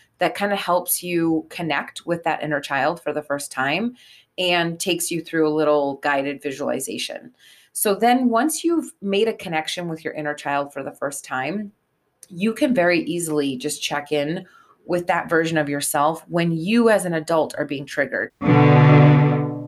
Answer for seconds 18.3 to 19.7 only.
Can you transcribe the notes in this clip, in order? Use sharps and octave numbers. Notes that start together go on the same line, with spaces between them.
B2 D3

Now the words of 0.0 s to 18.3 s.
that kind of helps you connect with that inner child for the first time and takes you through a little guided visualization. So then, once you've made a connection with your inner child for the first time, you can very easily just check in with that version of yourself when you, as an adult, are being triggered.